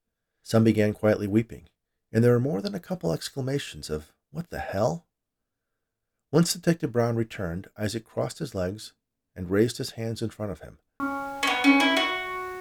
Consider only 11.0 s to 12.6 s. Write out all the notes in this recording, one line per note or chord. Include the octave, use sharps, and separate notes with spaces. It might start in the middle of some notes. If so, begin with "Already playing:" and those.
Already playing: C#4
C#4
B3
C#4
E4
F#4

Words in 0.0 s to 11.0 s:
Some began quietly weeping, and there were more than a couple exclamations of, What the hell? Once Detective Brown returned, Isaac crossed his legs and raised his hands in front of him,